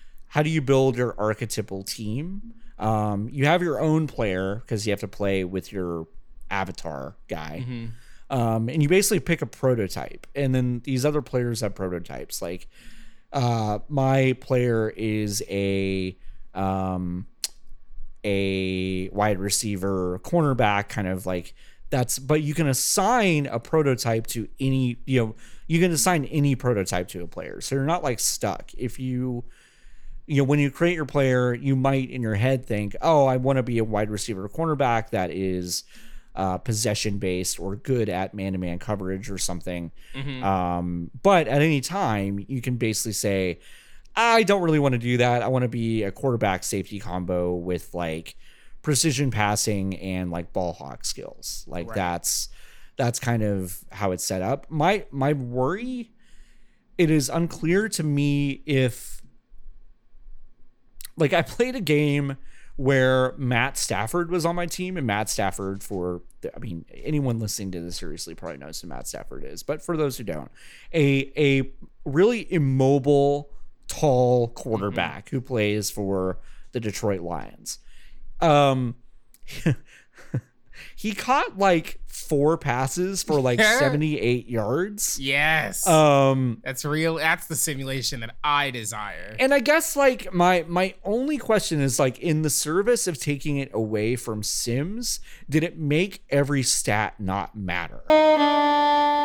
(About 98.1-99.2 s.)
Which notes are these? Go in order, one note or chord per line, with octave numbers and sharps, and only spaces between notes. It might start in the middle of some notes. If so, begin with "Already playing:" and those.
Already playing: D#4
D4